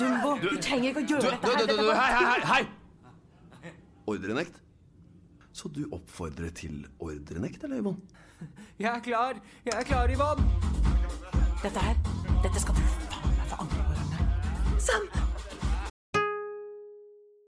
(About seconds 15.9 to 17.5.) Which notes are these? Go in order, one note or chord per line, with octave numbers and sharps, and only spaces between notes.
G#4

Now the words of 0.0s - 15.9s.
Dumbo, du, trenger ikke å gjøre Du, dette du, her. du, du, du, hei, hei, hei, hei! Ordrenekt? Så du oppfordrer til ordrenekt, eller, Yvonne? Jeg er klar. Jeg er klar, Yvonne. Dette her, dette skal du faen meg få angre på, Ragnar. Sam!